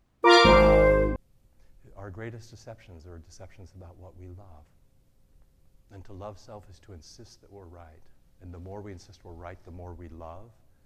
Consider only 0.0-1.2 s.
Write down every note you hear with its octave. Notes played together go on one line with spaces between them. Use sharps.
F4 A#4 D6
G#1 C5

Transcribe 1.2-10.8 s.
our greatest deceptions are deceptions about what we love. And to love self is to insist that we're right. And the more we insist we're right, the more we love.